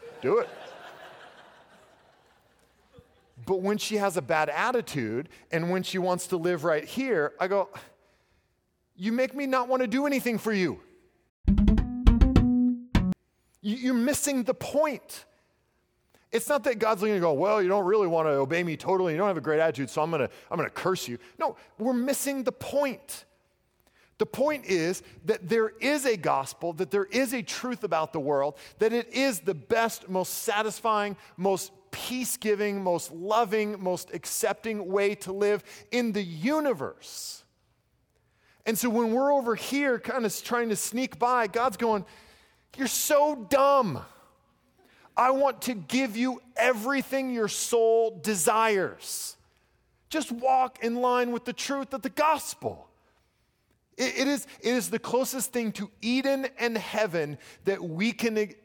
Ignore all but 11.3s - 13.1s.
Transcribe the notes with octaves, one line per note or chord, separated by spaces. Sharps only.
G3
G#3
A3
B3
A#3
C4
B3
F#3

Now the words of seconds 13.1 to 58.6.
You're missing the point. It's not that God's going to go, Well, you don't really want to obey me totally. You don't have a great attitude, so I'm going to, I'm going to curse you. No, we're missing the point. The point is that there is a gospel, that there is a truth about the world, that it is the best, most satisfying, most peace giving, most loving, most accepting way to live in the universe. And so when we're over here kind of trying to sneak by, God's going, You're so dumb. I want to give you everything your soul desires. Just walk in line with the truth of the gospel. It, it, is, it is the closest thing to Eden and heaven that we can